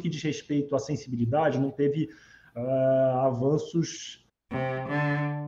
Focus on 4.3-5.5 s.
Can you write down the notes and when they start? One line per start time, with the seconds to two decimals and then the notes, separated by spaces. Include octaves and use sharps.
4.51 C3
4.89 D3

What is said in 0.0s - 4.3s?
que diz respeito à sensibilidade, não teve uh, avanços